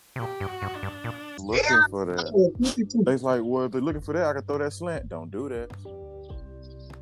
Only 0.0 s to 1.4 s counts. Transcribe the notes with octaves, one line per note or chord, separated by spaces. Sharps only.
C3
A#2 G4
G2
F#4
G2
D4
G2
A#2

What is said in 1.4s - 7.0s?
is looking Yeah, for that. threw it 52. It's like, well, if they're looking for that, I can throw that slant. Don't do that.